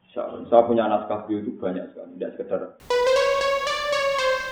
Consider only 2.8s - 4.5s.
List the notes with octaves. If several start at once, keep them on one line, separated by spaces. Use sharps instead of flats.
B4
C5
C#5
C#5
D5
C#5
C5